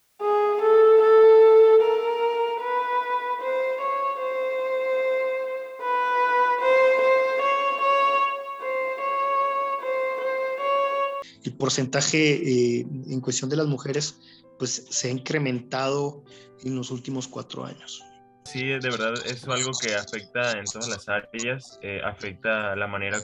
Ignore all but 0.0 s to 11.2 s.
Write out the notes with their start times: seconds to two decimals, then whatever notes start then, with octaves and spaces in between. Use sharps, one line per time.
0.22 G#4
0.62 A4
1.02 A4
1.82 A#4
2.61 B4
3.41 C5
3.81 C#5
4.22 C5
5.82 B4
6.61 C5
7.01 C5
7.42 C#5
7.81 C#5
8.61 C5
9.02 C#5
9.81 C5
10.21 C5
10.61 C#5